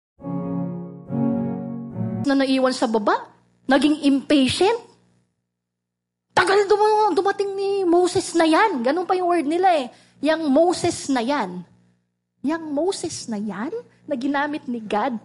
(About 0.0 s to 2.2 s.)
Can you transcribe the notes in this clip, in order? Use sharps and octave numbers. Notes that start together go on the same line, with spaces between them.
C#3 F3 A#3 C#4
C#3 F#3 A#3 C#4
A#2 F#3 A3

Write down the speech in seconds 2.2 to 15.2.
na naiwan sa baba, naging impatient Tagal dum- dumating ni Moses na yan. Ganun pa yung word nila eh. Yang Moses na yan. Yang Moses na yan na ginamit ni God